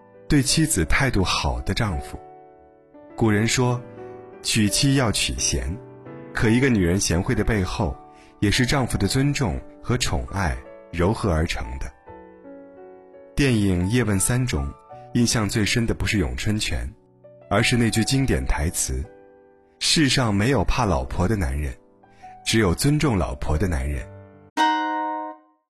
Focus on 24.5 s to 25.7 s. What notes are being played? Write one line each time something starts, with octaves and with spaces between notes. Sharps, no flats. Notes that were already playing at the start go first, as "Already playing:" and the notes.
D#4 C5 F#5 A#5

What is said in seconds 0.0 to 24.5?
对妻子态度好的丈夫。古人说，娶妻要娶贤，可一个女人贤惠的背后，也是丈夫的尊重和宠爱糅合而成的。电影《叶问三》中，印象最深的不是咏春拳，而是那句经典台词。世上没有怕老婆的男人，只有尊重老婆的男人。